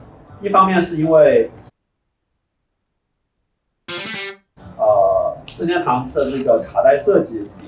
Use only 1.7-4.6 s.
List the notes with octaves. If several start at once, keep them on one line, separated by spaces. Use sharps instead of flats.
F3
G3
A3
G3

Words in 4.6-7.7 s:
呃任天堂的那个卡带设计。